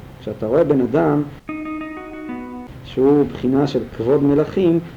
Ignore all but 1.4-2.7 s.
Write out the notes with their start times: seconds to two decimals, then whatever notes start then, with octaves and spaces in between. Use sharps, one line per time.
1.49 D#4
1.65 D#4
1.81 D#4
1.97 F#4
2.13 F#4
2.29 B3